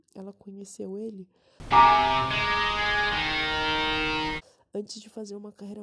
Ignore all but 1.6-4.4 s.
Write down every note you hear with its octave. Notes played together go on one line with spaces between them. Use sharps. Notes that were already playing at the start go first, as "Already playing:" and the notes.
C3 G#5 A#5 D6
G#3
D#3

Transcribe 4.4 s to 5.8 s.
antes de fazer uma carreira